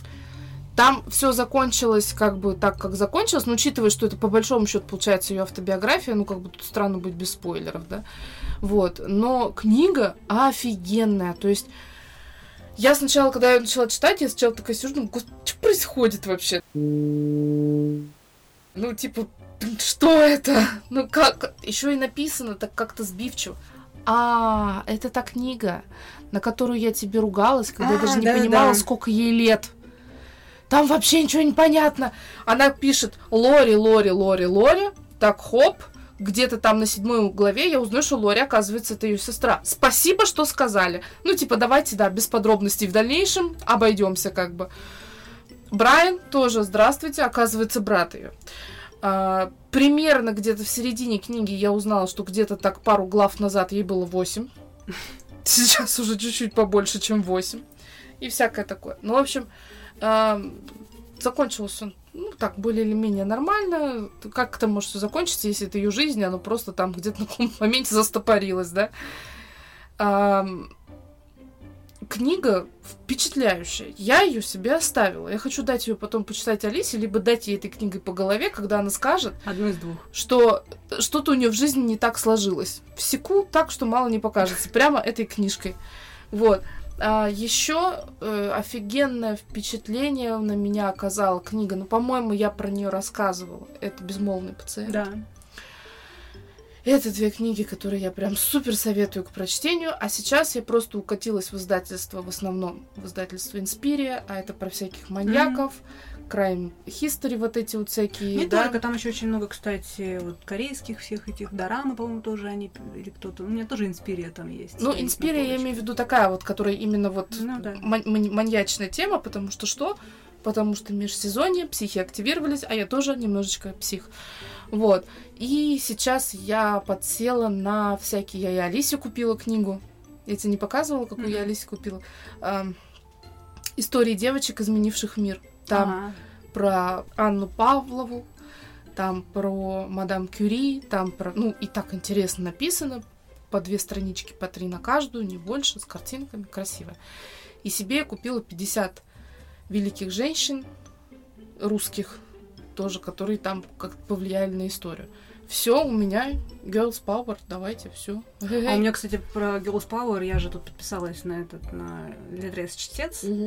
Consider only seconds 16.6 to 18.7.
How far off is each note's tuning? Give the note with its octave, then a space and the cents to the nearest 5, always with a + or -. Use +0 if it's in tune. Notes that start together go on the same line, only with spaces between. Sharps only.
D3 +15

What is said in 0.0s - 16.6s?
Там все закончилось как бы так, как закончилось, но учитывая, что это по большому счету получается ее автобиография, ну как бы тут странно быть без спойлеров, да. Вот. Но книга офигенная. То есть я сначала, когда я начала читать, я сначала такая сижу, «Господи, что происходит вообще?